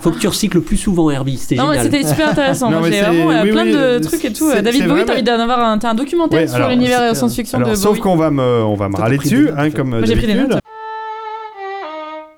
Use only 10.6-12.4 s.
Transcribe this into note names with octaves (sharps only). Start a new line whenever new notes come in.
A4
G4
D#4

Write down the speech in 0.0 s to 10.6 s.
faut que tu recycles plus souvent Herbie, c'était Non, mais génial. c'était super intéressant. Non, j'ai vraiment euh, oui, plein oui, de c'est- trucs et tout. Euh, David Bowie, t'as envie d'en avoir un, documentaire Ouais, sur l'univers euh, science-fiction de sauf Bowie. qu'on va me, on va me râler dessus, hein, comme Moi, j'ai pris des notes,